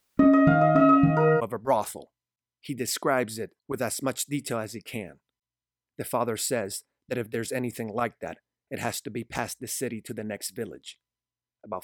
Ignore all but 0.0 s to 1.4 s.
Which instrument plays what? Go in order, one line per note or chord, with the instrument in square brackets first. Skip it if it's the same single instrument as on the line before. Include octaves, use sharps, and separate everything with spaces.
[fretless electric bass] C#4 [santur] D#5
[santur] D#5
[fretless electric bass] D#3 [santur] F5
[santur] D#5
[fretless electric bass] C#4 [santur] D#5
[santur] D#5
[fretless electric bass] D#3
[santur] A#4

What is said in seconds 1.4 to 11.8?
of a brothel. He describes it with as much detail as he can. The father says that if there's anything like that, it has to be past the city to the next village, about